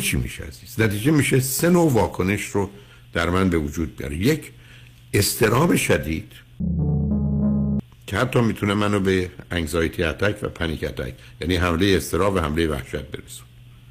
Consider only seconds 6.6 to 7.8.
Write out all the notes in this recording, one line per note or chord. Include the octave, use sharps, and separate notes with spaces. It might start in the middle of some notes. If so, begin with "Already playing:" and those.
Already playing: D#2 D3 F3 G#3
D3
G#3
G#3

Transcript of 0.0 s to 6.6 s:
چی میشه عزیز؟ نتیجه میشه سه نوع واکنش رو در من به وجود بیاره. یک استراب شدید